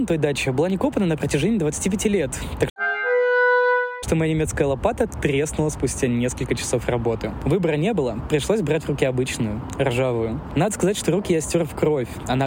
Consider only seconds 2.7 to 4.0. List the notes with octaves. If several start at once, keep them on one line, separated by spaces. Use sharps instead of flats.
G#4 F5 G5
B4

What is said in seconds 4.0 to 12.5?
что моя немецкая лопата треснула спустя несколько часов работы. Выбора не было, пришлось брать в руки обычную, ржавую. Надо сказать, что руки я стер в кровь, а на